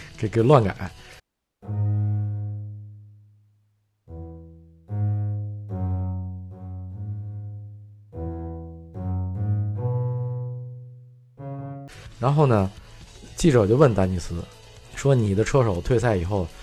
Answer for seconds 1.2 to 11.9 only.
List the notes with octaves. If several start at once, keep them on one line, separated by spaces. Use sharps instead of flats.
G#2
E2
G#2
F#2
F#2
G#2
E2
F#2
G#2
B2
C#3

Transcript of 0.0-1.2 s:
给给乱改。